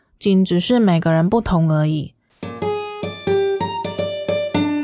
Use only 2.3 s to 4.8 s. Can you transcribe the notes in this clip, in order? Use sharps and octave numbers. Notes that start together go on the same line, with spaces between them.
A#2
G#4
D5
G4
A#5
D5
D5
D5
D4